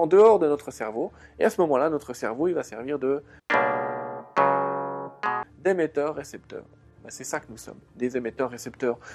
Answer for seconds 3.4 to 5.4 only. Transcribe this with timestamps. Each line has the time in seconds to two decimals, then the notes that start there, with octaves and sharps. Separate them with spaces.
3.50 C#2 B2 G3 A#3 D4
4.37 C#2 C#3 F#3
5.23 B2 G#3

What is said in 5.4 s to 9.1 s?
d'émetteur-récepteur. Ben, c'est ça que nous sommes, des émetteurs-récepteurs